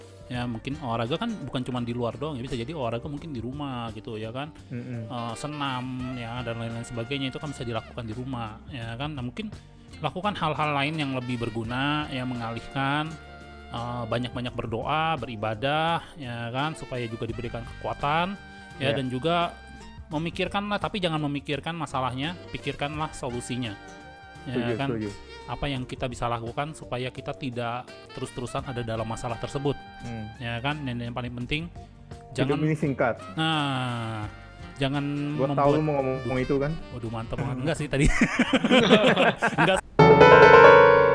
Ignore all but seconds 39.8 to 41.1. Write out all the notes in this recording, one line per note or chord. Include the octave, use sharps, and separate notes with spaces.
E2 C#3 F#3 A4
A4
A4 B4
A#4 C5
A4 B4
A#4 C5
B4 C#5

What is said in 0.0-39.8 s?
ya mungkin olahraga kan bukan cuma di luar doang ya bisa jadi olahraga mungkin di rumah gitu ya kan Mm-mm. eh, senam ya dan lain-lain sebagainya itu kan bisa dilakukan di rumah ya kan nah, mungkin lakukan hal-hal lain yang lebih berguna yang mengalihkan eh, banyak-banyak berdoa beribadah ya kan supaya juga diberikan kekuatan ya Ya. dan juga memikirkanlah tapi jangan memikirkan masalahnya pikirkanlah solusinya ya Setuju, kan setuju. apa yang kita bisa lakukan supaya kita tidak terus-terusan ada dalam masalah tersebut Hmm. ya kan dan yang paling penting Hidup jangan ini singkat. nah jangan Gua tahu lu mau ngomong itu kan. Waduh mantap banget. Enggak sih tadi. Enggak